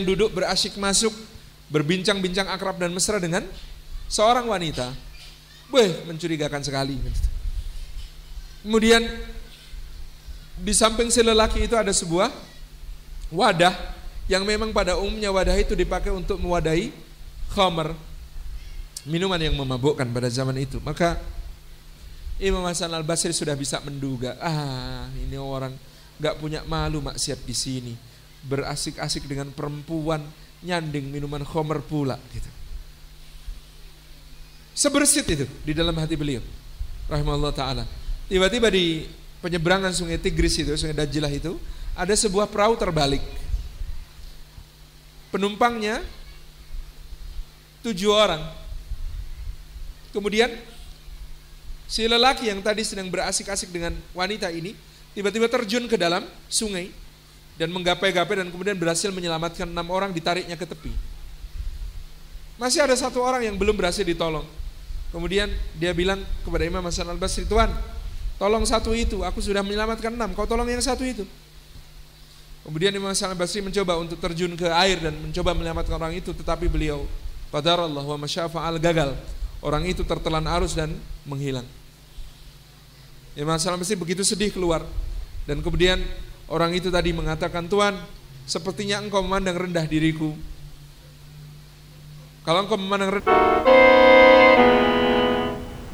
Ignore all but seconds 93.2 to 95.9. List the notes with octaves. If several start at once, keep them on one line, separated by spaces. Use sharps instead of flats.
G3 A#3 D#4 F4 F#4 A4
B3 C#4 D#4 C5
A#2 E3 G#3 B3